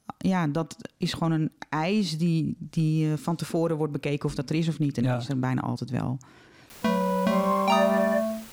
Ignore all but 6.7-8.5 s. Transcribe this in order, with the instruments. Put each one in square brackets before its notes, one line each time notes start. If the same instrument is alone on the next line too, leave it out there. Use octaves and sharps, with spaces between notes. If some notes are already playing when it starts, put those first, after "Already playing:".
[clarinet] F#3 [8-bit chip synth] A3 [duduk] B4
[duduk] G3 [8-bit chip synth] A3 [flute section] C5 C6 C#6
[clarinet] A3 [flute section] D5 [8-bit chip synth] G5 A#5 D#6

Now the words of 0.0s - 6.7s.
ja, dat is gewoon een eis die, die van tevoren wordt bekeken of dat er is of niet. En Ja. dat is er bijna altijd wel.